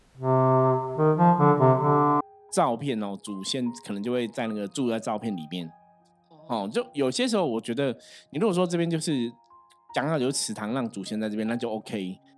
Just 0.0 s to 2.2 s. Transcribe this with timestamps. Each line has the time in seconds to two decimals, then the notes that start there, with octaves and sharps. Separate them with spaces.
0.18 C3
0.97 D#3
1.17 F3
1.38 D3
1.59 C3
1.78 D3